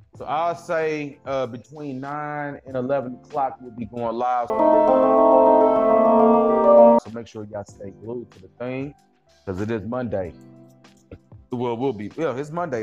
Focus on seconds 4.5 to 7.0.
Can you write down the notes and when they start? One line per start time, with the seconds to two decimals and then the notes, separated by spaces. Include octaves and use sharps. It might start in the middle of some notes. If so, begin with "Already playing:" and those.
Already playing: A3 C4
4.59 D#4
4.73 A4
4.88 C4
5.03 A3
5.17 D#4
5.32 C4
5.46 D#4
5.61 A4
5.76 A3
5.89 A#3
6.05 A#3
6.19 A#3
6.34 A#3
6.49 G4
6.64 D5
6.78 A#3